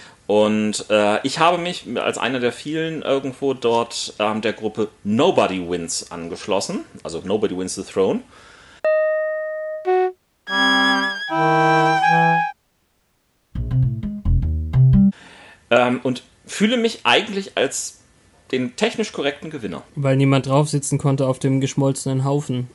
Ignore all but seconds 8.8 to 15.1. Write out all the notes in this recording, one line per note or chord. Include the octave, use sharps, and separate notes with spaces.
D#5
F#4
G3 C4 G#6
D#3 E4 G5
E3 G#5
A#1
C3
A2
G#3
E1
D#2
C3
G3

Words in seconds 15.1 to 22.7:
ähm, und fühle mich eigentlich als den technisch korrekten Gewinner. Weil niemand drauf sitzen konnte auf dem geschmolzenen Haufen.